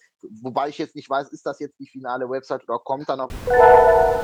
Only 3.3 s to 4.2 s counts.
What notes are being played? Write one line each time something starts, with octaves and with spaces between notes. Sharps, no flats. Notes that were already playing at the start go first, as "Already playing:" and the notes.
A#4 B4 E5 F#5 A5